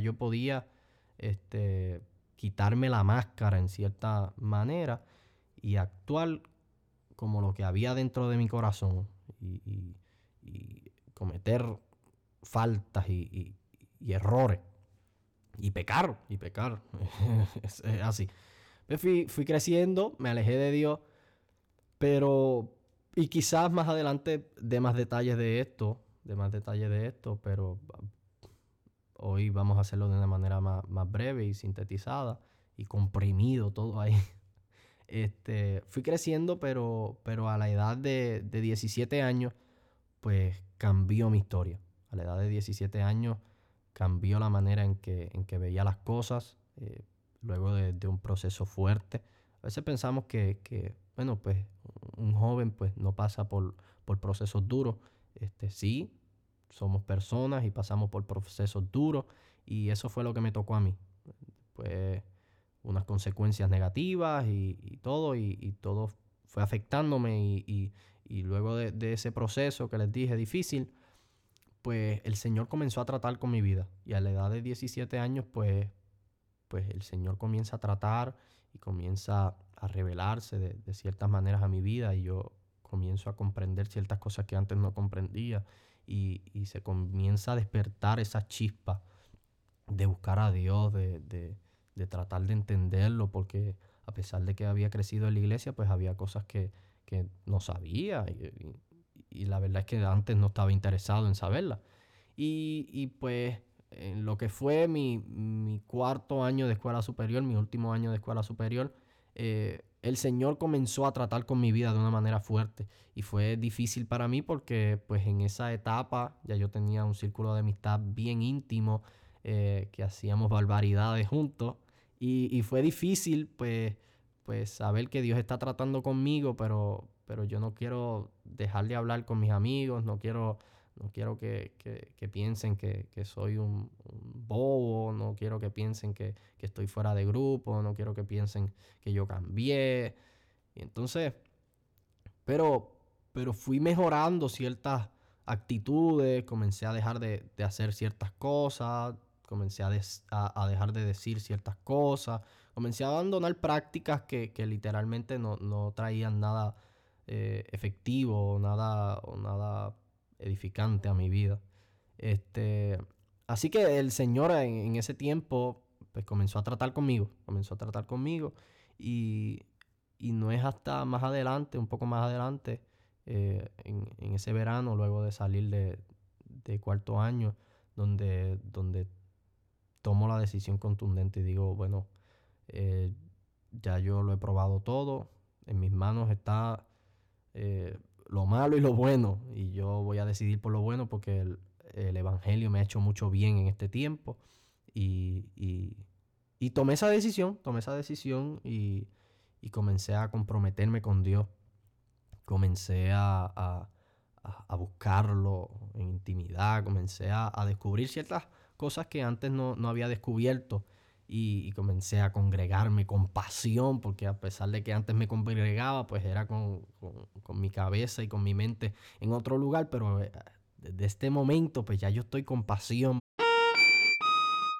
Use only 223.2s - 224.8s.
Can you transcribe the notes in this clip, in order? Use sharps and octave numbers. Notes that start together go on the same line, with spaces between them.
A#4
D7
D#6